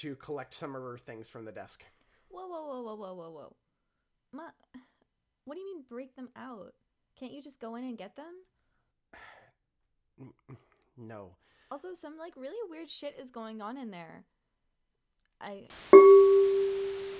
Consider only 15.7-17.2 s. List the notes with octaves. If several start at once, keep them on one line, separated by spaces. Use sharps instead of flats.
G4